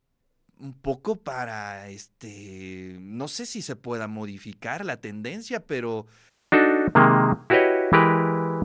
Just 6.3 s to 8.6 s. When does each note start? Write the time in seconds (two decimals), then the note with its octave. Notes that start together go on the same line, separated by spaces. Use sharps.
6.52 D4 D#4 F#4 A4
6.95 C3 D#3 G#3 A#3
7.50 E4 F#4 G4 B4 C#5 D#5
7.93 E3 G#3 G4 A#4 B4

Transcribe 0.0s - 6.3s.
un poco para, este, no sé si se pueda modificar la tendencia, pero